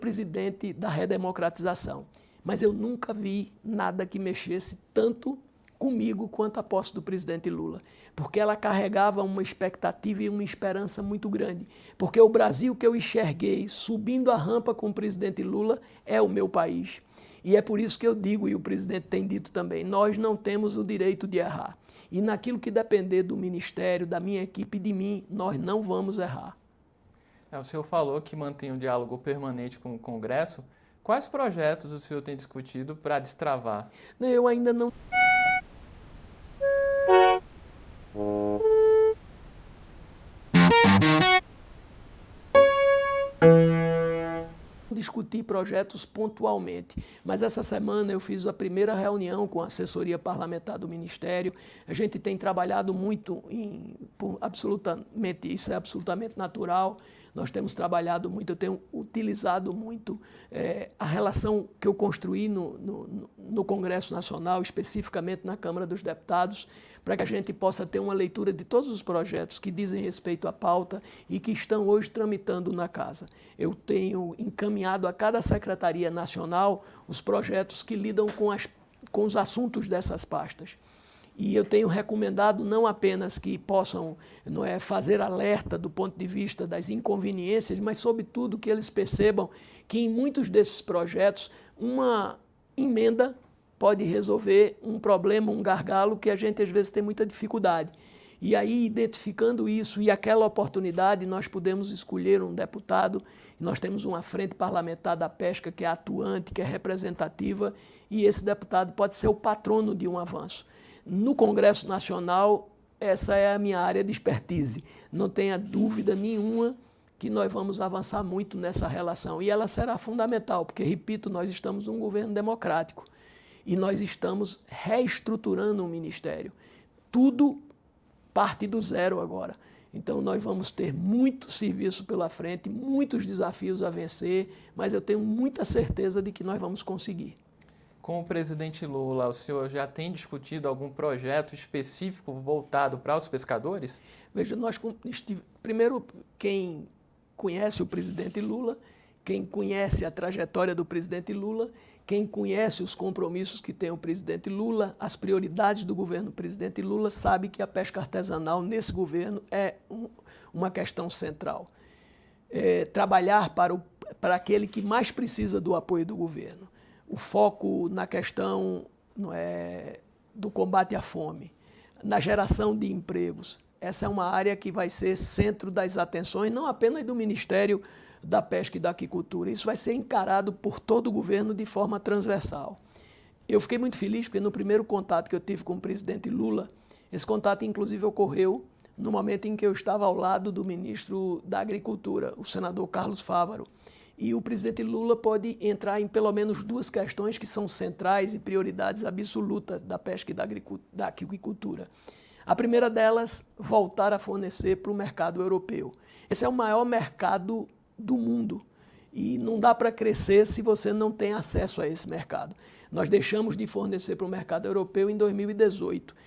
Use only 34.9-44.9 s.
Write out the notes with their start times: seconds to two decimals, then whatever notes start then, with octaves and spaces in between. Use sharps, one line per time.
35.15 F#5
36.61 C#5
37.09 F#4 A#4
38.15 G#2
38.60 A4
40.54 F2
40.71 A#4
40.84 G2
41.01 D#3
41.21 F#4
42.55 C#5
43.42 E3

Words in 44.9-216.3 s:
discuti projetos pontualmente, mas essa semana eu fiz a primeira reunião com a assessoria parlamentar do Ministério. A gente tem trabalhado muito em, absolutamente, isso é absolutamente natural, nós temos trabalhado muito, eu tenho utilizado muito é, a relação que eu construí no, no, no, Congresso Nacional, especificamente na Câmara dos Deputados, para que a gente possa ter uma leitura de todos os projetos que dizem respeito à pauta e que estão hoje tramitando na casa. Eu tenho encaminhado a cada Secretaria Nacional os projetos que lidam com, as, com os assuntos dessas pastas. E eu tenho recomendado não apenas que possam não é, fazer alerta do ponto de vista das inconveniências, mas, sobretudo, que eles percebam que em muitos desses projetos uma emenda pode resolver um problema, um gargalo que a gente às vezes tem muita dificuldade. E aí, identificando isso e aquela oportunidade, nós podemos escolher um deputado. Nós temos uma frente parlamentar da pesca que é atuante, que é representativa, e esse deputado pode ser o patrono de um avanço. No Congresso Nacional, essa é a minha área de expertise. Não tenha dúvida nenhuma que nós vamos avançar muito nessa relação. E ela será fundamental, porque, repito, nós estamos num governo democrático e nós estamos reestruturando o ministério. Tudo parte do zero agora. Então, nós vamos ter muito serviço pela frente, muitos desafios a vencer, mas eu tenho muita certeza de que nós vamos conseguir. Com o presidente Lula, o senhor já tem discutido algum projeto específico voltado para os pescadores? Veja, nós primeiro quem conhece o presidente Lula, quem conhece a trajetória do presidente Lula, quem conhece os compromissos que tem o presidente Lula, as prioridades do governo do presidente Lula, sabe que a pesca artesanal nesse governo é um, uma questão central. É, trabalhar para, o, para aquele que mais precisa do apoio do governo o foco na questão não é, do combate à fome, na geração de empregos. Essa é uma área que vai ser centro das atenções, não apenas do Ministério da Pesca e da Aquicultura. Isso vai ser encarado por todo o governo de forma transversal. Eu fiquei muito feliz porque no primeiro contato que eu tive com o presidente Lula, esse contato inclusive ocorreu no momento em que eu estava ao lado do ministro da Agricultura, o senador Carlos Fávaro. E o presidente Lula pode entrar em pelo menos duas questões que são centrais e prioridades absolutas da pesca e da, agricultura. A primeira delas, voltar a fornecer para o mercado europeu. Esse é o maior mercado do mundo e não dá para crescer se você não tem acesso a esse mercado. Nós deixamos de fornecer para o mercado europeu em 2018.